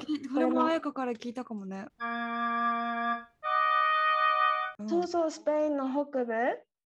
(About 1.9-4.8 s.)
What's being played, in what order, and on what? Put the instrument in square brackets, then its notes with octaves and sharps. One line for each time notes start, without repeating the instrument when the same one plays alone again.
[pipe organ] A#3 D6 G#6
[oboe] D#5 [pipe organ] F#5 D6